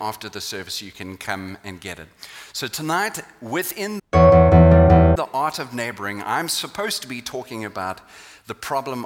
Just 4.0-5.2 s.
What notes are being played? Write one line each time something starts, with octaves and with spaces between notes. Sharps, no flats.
E2 C#5
E2
E2
G3
E2